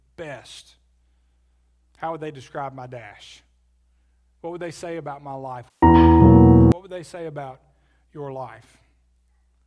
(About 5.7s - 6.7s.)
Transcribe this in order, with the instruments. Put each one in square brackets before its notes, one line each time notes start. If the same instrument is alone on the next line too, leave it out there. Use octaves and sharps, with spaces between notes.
[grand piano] E2 A#5
B2 F#3 A#3